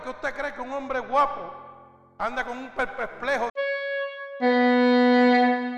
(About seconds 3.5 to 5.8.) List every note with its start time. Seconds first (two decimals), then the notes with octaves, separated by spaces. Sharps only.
3.57 C#5
4.42 B3